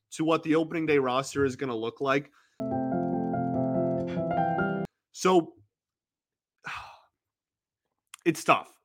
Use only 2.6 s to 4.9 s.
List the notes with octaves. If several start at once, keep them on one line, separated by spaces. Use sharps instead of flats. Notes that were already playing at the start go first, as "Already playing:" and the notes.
Already playing: C3 A3 E5
C3 G5
F3 F5
A3 G5
C3 F5
C3 E5
F3 E5
C4
E3 E5
F5
E3 G5
G3 F6